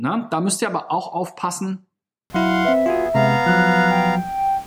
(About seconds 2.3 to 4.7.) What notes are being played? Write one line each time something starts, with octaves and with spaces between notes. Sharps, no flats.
F#3 E4 F5 F#5 C6
C4 B4 E5
B3 F4 F#4 G#4
C3 G#3 B3 F5 A#5
F3 F#3 F#6
G5